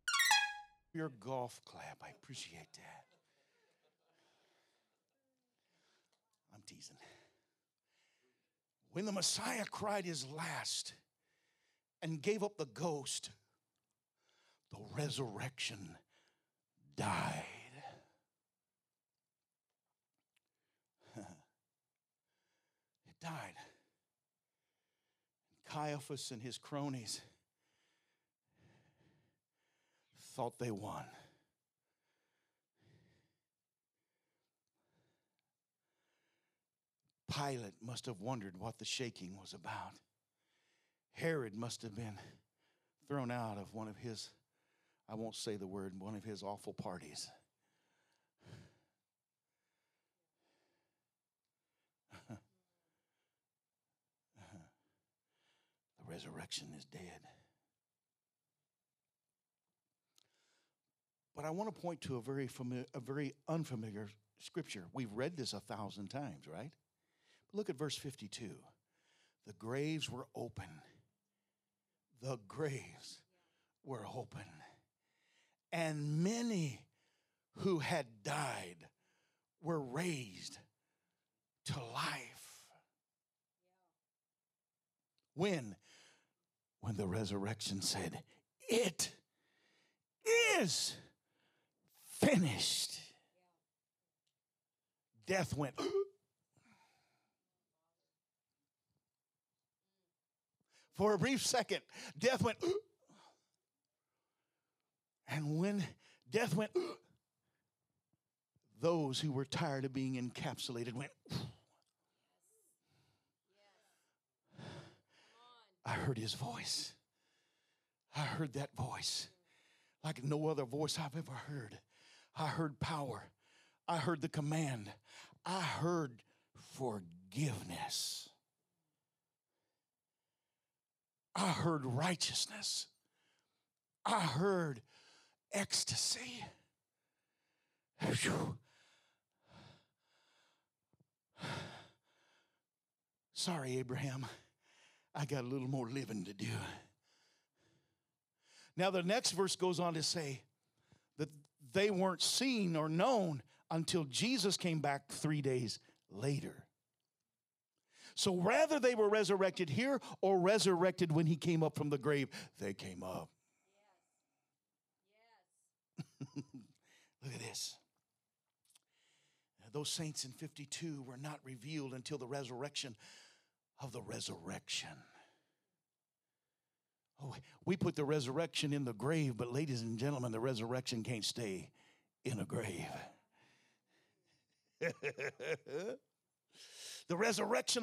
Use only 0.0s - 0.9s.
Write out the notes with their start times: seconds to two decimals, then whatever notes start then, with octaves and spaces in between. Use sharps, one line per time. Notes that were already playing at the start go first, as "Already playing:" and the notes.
0.08 F6
0.13 C#6
0.19 A#6
0.25 B6
0.31 G#5